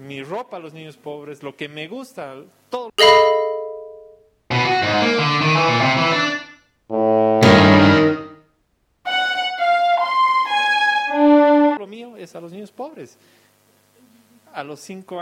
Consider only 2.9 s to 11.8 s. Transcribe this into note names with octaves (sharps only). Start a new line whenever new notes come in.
G#4 A4 D#5 F5 B5
B2
F#4
G#2
A#3
D3
D#3
E3
A#2
C3
E3
D4
A2
G2 D#3 C#4 A#4
F#5
F5
C6
G#5
D4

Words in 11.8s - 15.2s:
lo mío es a los niños pobres. A los cinco